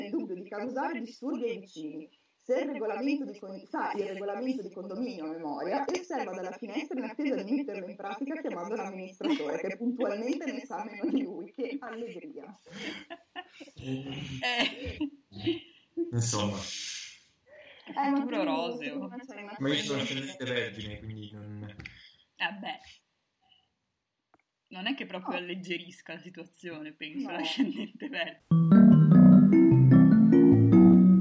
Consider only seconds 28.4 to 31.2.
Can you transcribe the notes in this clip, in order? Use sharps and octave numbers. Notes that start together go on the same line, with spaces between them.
E3
G3 A#3
D#3
F#3 B3
G3
C4 E4
C3
E3 G3 C4
A3
C#4 F4 A#4
A2
F#3 B3 E4
F#3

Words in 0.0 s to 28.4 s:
nel dubbio di causare disturbi ai vicini se il regolamento di, con- sa il regolamento di condominio a memoria e osserva dalla finestra in attesa di metterlo in pratica chiamando l'amministratore che puntualmente ne sa meno di lui. Che allegria! Eh. Insomma. È un futuro roseo. Ma io sono ascendente vergine, quindi non... Vabbè. Eh non è che proprio oh. alleggerisca la situazione, penso, no. l'ascendente verde.